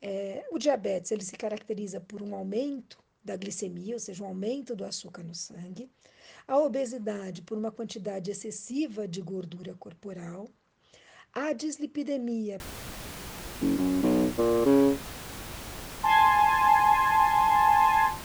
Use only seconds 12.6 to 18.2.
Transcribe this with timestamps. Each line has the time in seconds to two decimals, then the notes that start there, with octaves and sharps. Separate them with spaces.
13.61 F#1
13.78 F#2
14.03 B1
14.38 A#2
14.66 C#3
16.03 G#5 A5 C6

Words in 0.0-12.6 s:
É, o diabetes ele se caracteriza por um aumento da glicemia, ou seja, um aumento do açúcar no sangue, a obesidade por uma quantidade excessiva de gordura corporal, a dislipidemia